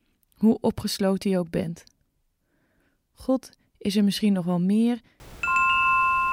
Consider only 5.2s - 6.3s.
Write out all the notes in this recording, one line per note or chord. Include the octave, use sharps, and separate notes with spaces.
C6 F6 E7
E7
F7
C6 F6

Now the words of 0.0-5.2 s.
hoe opgesloten je ook bent. God is er misschien nog wel meer